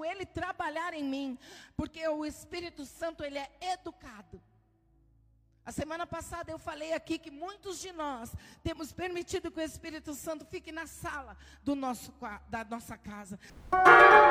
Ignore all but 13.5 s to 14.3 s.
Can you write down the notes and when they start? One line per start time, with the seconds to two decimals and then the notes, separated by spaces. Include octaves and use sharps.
13.72 F#4
13.85 F4 F#4 G#4 A#4
13.99 D5 G5 G#5
14.11 C#4 G#4